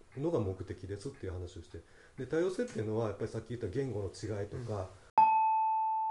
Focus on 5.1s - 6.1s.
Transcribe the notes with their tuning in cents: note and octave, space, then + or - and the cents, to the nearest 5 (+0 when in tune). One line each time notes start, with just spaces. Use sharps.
A5 +0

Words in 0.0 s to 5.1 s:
のが目的ですっていう話をしてで多様性っていうのはやっぱりさっき言った言語の違いとか、